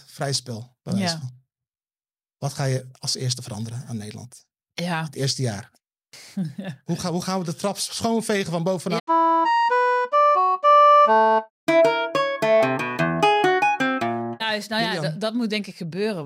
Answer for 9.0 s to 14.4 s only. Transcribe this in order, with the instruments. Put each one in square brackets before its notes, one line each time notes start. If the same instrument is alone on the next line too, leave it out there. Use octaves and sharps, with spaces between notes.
[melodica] E4
A#5
B4
D5
F#4
D5
A3
[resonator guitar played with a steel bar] E4
A#4
C#5
A3
C3
B2
E2
G#4
F#4
G#5
C4
A#2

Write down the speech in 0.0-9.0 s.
Vrij spel. Ja. Wat ga je als eerste veranderen aan Nederland? Ja. Het eerste jaar. hoe, gaan, hoe gaan we de trap schoonvegen van bovenaf?